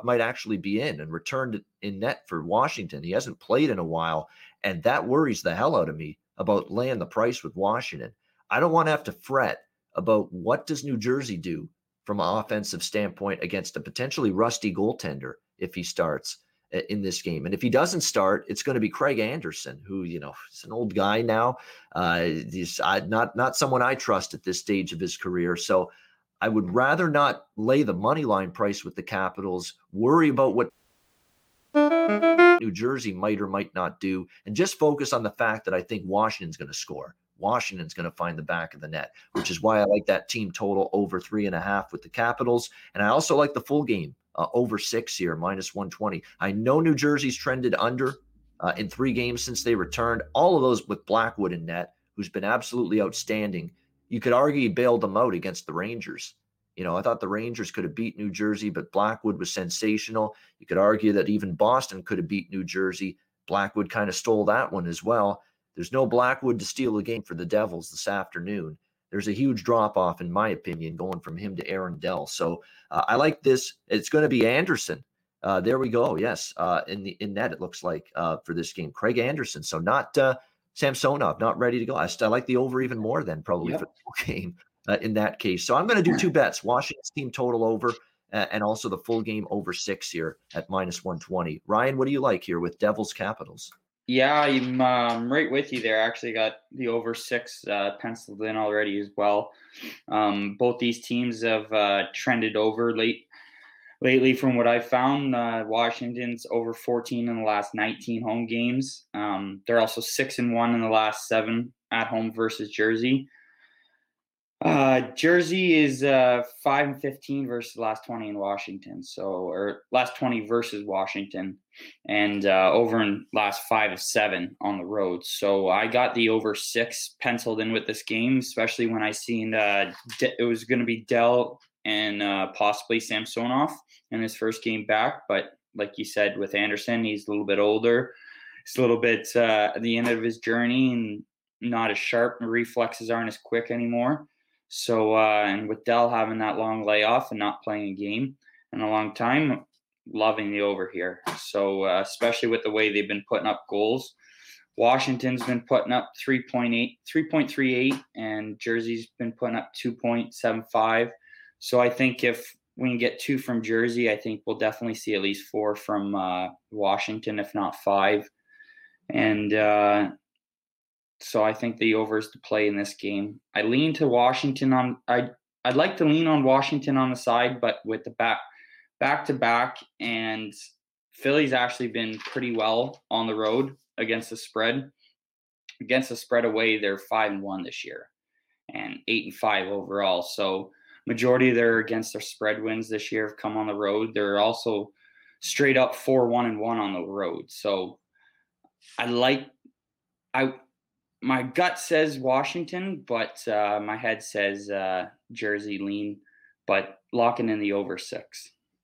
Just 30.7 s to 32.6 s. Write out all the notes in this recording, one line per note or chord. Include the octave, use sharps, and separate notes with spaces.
D4
E4
G#3
E4
F4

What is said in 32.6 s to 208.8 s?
New Jersey might or might not do, and just focus on the fact that I think Washington's going to score. Washington's going to find the back of the net, which is why I like that team total over three and a half with the Capitals. And I also like the full game uh, over six here, minus 120. I know New Jersey's trended under uh, in three games since they returned, all of those with Blackwood in net, who's been absolutely outstanding. You could argue he bailed them out against the Rangers. You know, I thought the Rangers could have beat New Jersey, but Blackwood was sensational. You could argue that even Boston could have beat New Jersey. Blackwood kind of stole that one as well. There's no Blackwood to steal a game for the Devils this afternoon. There's a huge drop off, in my opinion, going from him to Aaron Dell. So uh, I like this. It's going to be Anderson. Uh, there we go. Yes, uh, in the in net it looks like uh, for this game, Craig Anderson. So not uh, Samsonov, not ready to go. I, I like the over even more than probably yep. for the game uh, in that case. So I'm going to do two bets: Washington's team total over, and also the full game over six here at minus 120. Ryan, what do you like here with Devils Capitals? Yeah, I'm um, right with you there. I actually got the over six uh, penciled in already as well. Um, both these teams have uh, trended over late lately, from what I found. Uh, Washington's over 14 in the last 19 home games. Um, they're also six and one in the last seven at home versus Jersey. Uh, Jersey is uh, five and fifteen versus last twenty in Washington. So, or last twenty versus Washington, and uh, over in last five of seven on the road. So I got the over six penciled in with this game, especially when I seen uh, it was going to be Dell and uh, possibly Samsonov in his first game back. But like you said, with Anderson, he's a little bit older. He's a little bit uh, at the end of his journey and not as sharp. Reflexes aren't as quick anymore. So, uh, and with Dell having that long layoff and not playing a game in a long time, loving the over here. So, uh, especially with the way they've been putting up goals. Washington's been putting up 3.8, 3.38, and Jersey's been putting up 2.75. So I think if we can get two from Jersey, I think we'll definitely see at least four from uh, Washington, if not five. And uh, so I think the over is to play in this game. I lean to Washington on I I'd like to lean on Washington on the side, but with the back back to back and Philly's actually been pretty well on the road against the spread. Against the spread away, they're five and one this year and eight and five overall. So majority of their against their spread wins this year have come on the road. They're also straight up four one and one on the road. So I like I my gut says Washington, but uh, my head says uh, Jersey lean, but locking in the over six.